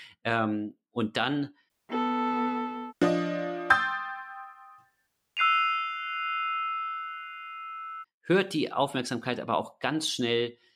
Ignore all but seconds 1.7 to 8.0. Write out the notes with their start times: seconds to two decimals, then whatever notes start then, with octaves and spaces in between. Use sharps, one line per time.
1.89 B3 A4
3.01 F3 D4 D#5
3.70 G5 C6 D#6 E6 G6 A6
5.37 E6 F#6 C7 D#7 F7